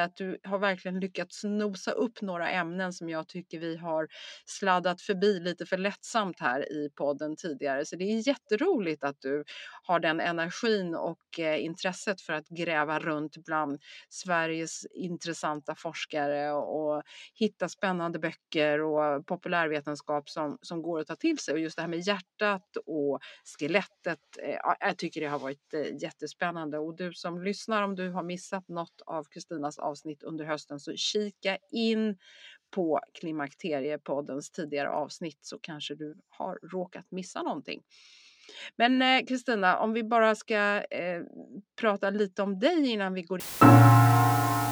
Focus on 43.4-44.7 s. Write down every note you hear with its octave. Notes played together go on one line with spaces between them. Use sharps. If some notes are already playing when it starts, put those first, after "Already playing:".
A#2 D3 C#4 E6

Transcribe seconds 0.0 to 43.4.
att du har verkligen lyckats nosa upp några ämnen som jag tycker vi har sladdat förbi lite för lättsamt här i podden tidigare. Så det är jätteroligt att du har den energin och eh, intresset för att gräva runt bland Sveriges intressanta forskare och hitta spännande böcker och populärvetenskap som, som går att ta till sig. Och just det här med hjärtat och skelettet, eh, jag tycker det har varit jättespännande. Och du som lyssnar, om du har missat något av Kristinas avsnitt under hösten så kika in på Klimakteriepoddens tidigare avsnitt så kanske du har råkat missa någonting. Men eh, Kristina, om vi bara ska eh, prata lite om dig innan vi går